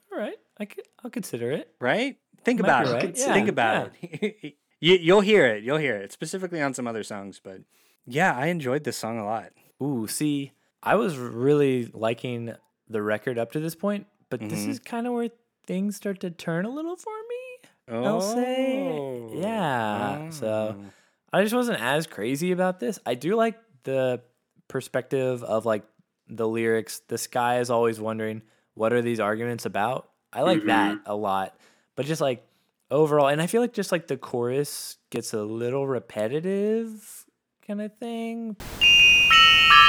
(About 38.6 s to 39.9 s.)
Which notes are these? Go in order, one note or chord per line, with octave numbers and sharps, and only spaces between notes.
D#7 F7
D#7
E6 A#6 C#7 E7 F#7
D6 E6 G#6 A6 G7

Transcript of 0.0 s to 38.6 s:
All right. I could, I'll consider it. Right? Think Might about it. right. Yeah, Think about it. you, you'll hear it. You'll hear it. Specifically on some other songs, but yeah, I enjoyed this song a lot. Ooh, see, I was really liking the record up to this point, but this Mhm. is kind of where things start to turn a little for me. I'll say, Oh. yeah. So I just wasn't as crazy about this. I do like the perspective of like the lyrics. The sky is always wondering what are these arguments about. I like that a lot, but just like overall, and I feel like just like the chorus gets a little repetitive, kind of thing.